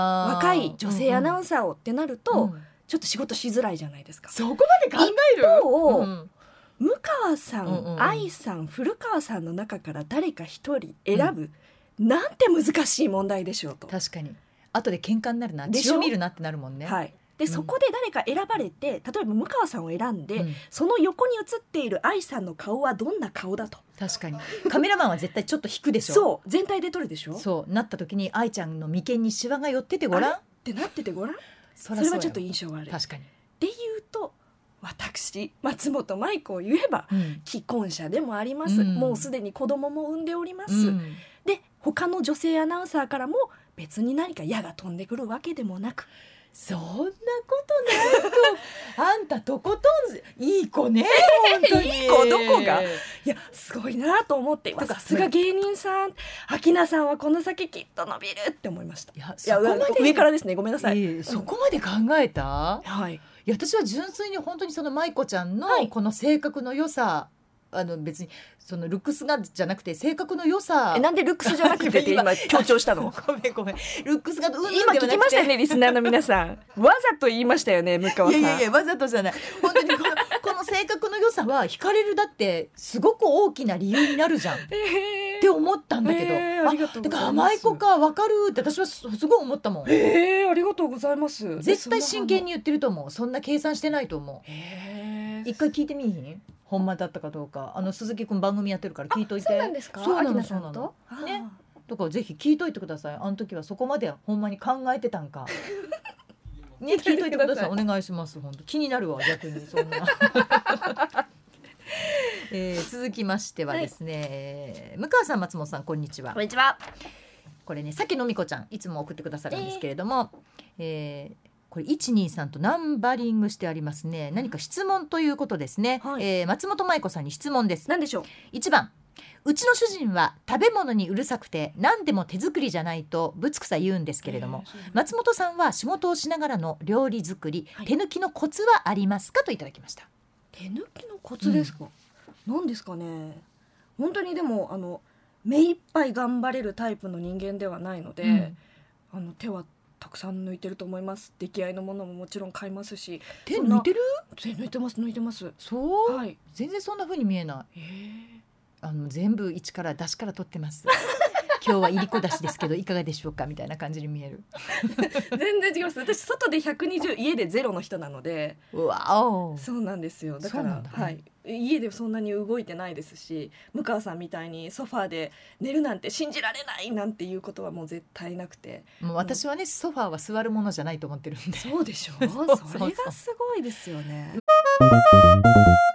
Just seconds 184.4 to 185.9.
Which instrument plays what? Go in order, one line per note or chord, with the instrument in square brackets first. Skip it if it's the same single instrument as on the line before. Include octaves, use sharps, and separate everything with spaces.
[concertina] D#5
C#5
[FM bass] C3 [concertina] D#5
[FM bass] A#2 [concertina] F5
[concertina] D#5
[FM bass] G2
F2
G2
[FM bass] A#2 [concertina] F5
[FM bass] G#2
F2